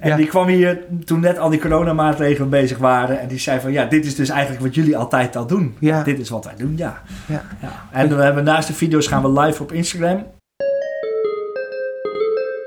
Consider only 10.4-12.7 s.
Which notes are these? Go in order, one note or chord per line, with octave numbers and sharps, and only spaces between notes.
C#5
D#5
A4
G#4
C5
C5
G#4
G#4
A4
C5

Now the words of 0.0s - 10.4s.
En Ja. die kwam hier toen net al die coronamaatregelen bezig waren. En die zei van, ja, dit is dus eigenlijk wat jullie altijd al doen. Ja. Dit is wat wij doen, ja. Ja. En we hebben naast de video's gaan we live op Instagram.